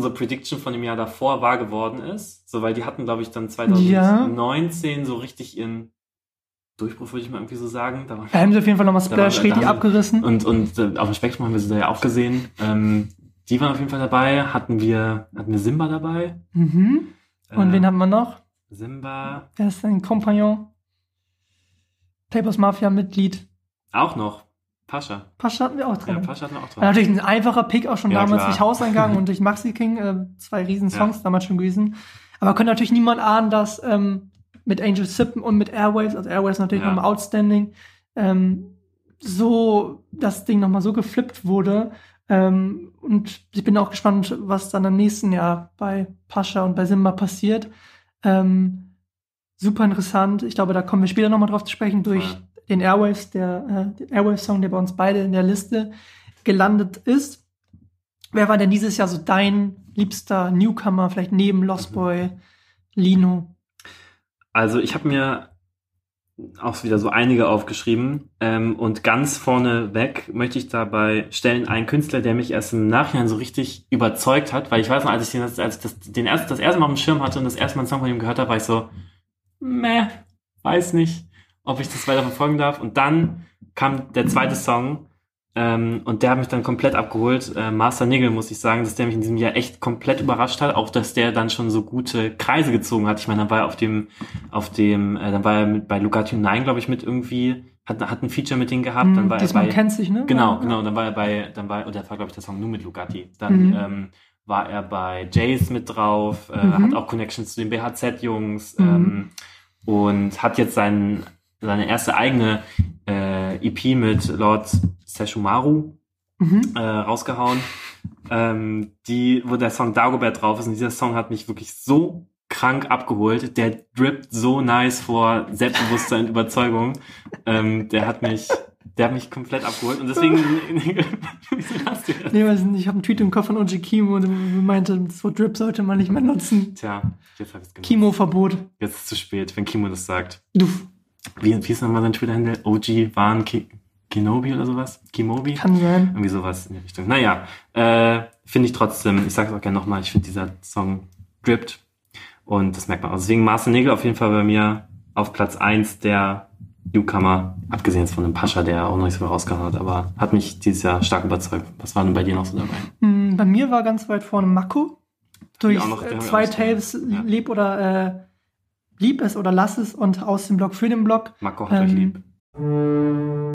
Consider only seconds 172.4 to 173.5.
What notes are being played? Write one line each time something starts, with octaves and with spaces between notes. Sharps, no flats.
D3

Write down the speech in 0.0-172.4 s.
unsere Prediction von dem Jahr davor wahr geworden ist. So, weil die hatten, glaube ich, dann Ja. 2019 so richtig ihren Durchbruch, würde ich mal irgendwie so sagen. Da war, Da haben sie auf jeden Fall nochmal Splash war- richtig haben- abgerissen. und und äh, auf dem Spektrum haben wir sie da ja auch gesehen. Ähm, die waren auf jeden Fall dabei. Hatten wir, hatten wir Simba dabei. mhm. Und Äh, wen haben wir noch? Simba Wer ist sein Kompagnon? Tapers Mafia-Mitglied. auch noch. Pascha. Pascha hatten wir auch Ja, drin. Pascha hatten wir auch War drin. natürlich ein einfacher Pick, auch schon Ja, damals klar. durch Hauseingang und durch Maxi King, äh, zwei riesen Songs Ja. damals schon gewesen. Aber könnte natürlich niemand ahnen, dass ähm, mit Angel Sippen und mit Airwaves, also Airwaves natürlich Ja. nochmal outstanding, ähm, so das Ding nochmal so geflippt wurde. Ähm, und ich bin auch gespannt, was dann im nächsten Jahr bei Pascha und bei Simba passiert. Ähm, super interessant. Ich glaube, da kommen wir später nochmal drauf zu sprechen durch Voll. den Airwaves, der äh, den Airwaves-Song, der bei uns beide in der Liste gelandet ist. Wer war denn dieses Jahr so dein liebster Newcomer, vielleicht neben Lost Mhm. Boy, Lino? Also ich habe mir auch wieder so einige aufgeschrieben ähm, und ganz vorne weg möchte ich dabei stellen einen Künstler, der mich erst im Nachhinein so richtig überzeugt hat, weil ich weiß noch, als ich den, als ich das, den erst, das erste Mal auf dem Schirm hatte und das erste Mal einen Song von ihm gehört habe, war ich so, meh, weiß nicht, ob ich das weiter verfolgen darf. Und dann kam der zweite Song ähm, und der hat mich dann komplett abgeholt. Äh, Master Nigel muss ich sagen, dass der mich in diesem Jahr echt komplett überrascht hat. Auch, dass der dann schon so gute Kreise gezogen hat. Ich meine, dann war er auf dem, auf dem, äh, dann war er mit, bei Lugatti 9, glaube ich, mit irgendwie, hat, hat ein Feature mit denen gehabt. Dann war er Hm, Diesmal bei, kennt sich, ne? Genau, genau. Dann war er bei, dann war, und der war, glaube ich, der Song nur mit Lugatti. Dann Mhm. ähm, war er bei Jace mit drauf, äh, Mhm. hat auch Connections zu den BHZ-Jungs Mhm. ähm, und hat jetzt seinen, seine erste eigene äh, EP mit Lord Seshumaru Mhm. äh, rausgehauen, ähm, die, wo der Song Dagobert drauf ist. Und dieser Song hat mich wirklich so krank abgeholt. Der drippt so nice vor Selbstbewusstsein und Überzeugung. Ähm, der hat mich, der hat mich komplett abgeholt. Und deswegen, wieso lachst du jetzt? Nee, weiß nicht, ich habe einen Tweet im Kopf von OG Kimo und meinte, das Wort Drip sollte man nicht mehr nutzen. Tja, jetzt hab ich's genutzt. Kimo-Verbot. Jetzt ist es zu spät, wenn Kimo das sagt. Du, Wie, wie ist nochmal sein Twitter-Handle? OG Waren Ki Kinobi oder sowas? Kimobi? kann sein. Irgendwie sowas in die Richtung. Naja, äh, finde ich trotzdem, ich sage es auch gerne nochmal, ich finde dieser Song drippt und das merkt man auch. Deswegen Marcel Nägel auf jeden Fall bei mir auf Platz eins der Newcomer, abgesehen jetzt von dem Pascha, der auch noch nicht so viel rausgehauen hat, aber hat mich dieses Jahr stark überzeugt. Was war denn bei dir noch so dabei? Hm, Bei mir war ganz weit vorne Mako. Durch noch- äh, zwei. Tapes, Ja. Lieb oder äh, Lieb es oder Lass es und aus dem Blog für den Blog. Marco hat euch Ähm, lieb.